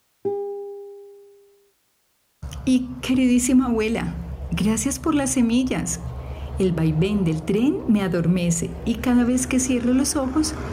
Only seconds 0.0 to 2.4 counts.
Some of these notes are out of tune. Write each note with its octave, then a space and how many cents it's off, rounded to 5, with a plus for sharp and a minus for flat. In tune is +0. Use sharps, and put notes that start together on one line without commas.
G4 +45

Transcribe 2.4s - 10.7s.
Y queridísima abuela, gracias por las semillas. El vaivén del tren me adormece y cada vez que cierro los ojos